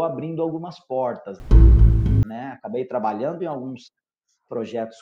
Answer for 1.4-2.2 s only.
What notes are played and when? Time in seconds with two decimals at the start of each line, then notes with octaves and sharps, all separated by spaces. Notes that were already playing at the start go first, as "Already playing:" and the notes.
1.51 A1
1.65 G#2
1.79 A1
2.06 G#1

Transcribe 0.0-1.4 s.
abrindo algumas portas,